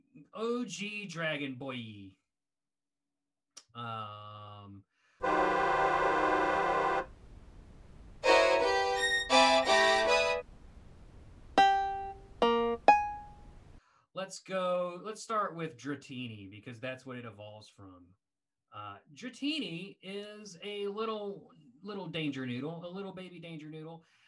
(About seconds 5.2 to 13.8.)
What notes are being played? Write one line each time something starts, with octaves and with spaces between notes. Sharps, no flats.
D#3 F#3 F4 G4 B4 C5
E4 F#4 A#4 C5 C#5 D#5
G4 B4
A#6
C4 E5 G#5 B5 D6 A6
A3 E4 G4 G5 D6 A#6
B4 D5 E5 G#5 D#6
G4
A#3
G#5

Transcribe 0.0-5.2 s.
OG Dragon Boy. Um,